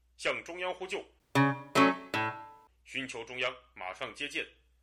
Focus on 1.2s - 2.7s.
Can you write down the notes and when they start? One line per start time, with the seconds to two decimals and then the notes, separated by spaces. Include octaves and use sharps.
1.35 C#3
1.75 F#3 A3 C#4
2.14 A2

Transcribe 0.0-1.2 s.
向中央呼救，